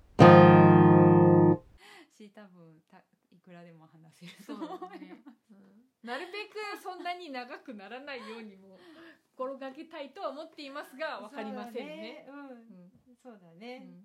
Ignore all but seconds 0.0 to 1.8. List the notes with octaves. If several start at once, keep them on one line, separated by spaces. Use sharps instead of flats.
G#2 D#3 F3